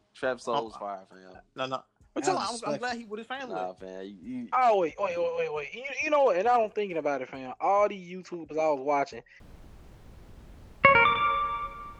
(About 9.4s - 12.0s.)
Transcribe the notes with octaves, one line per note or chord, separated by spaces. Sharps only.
C#5
A#4
D6
D6